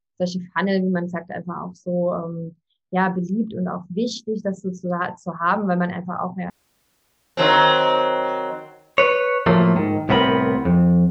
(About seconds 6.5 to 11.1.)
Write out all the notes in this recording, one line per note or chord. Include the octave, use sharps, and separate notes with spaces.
D#3 F#3 C4
B4 C#5
A2 F3 F#3 A3 A#3
G#2 D#3
C2 A2 B3 C4 A#4 B5
F2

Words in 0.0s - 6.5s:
solche Funnel, wie man sagt, einfach auch so ähm, ja beliebt und auch wichtig, das so zu, zu haben, weil man einfach auch ja,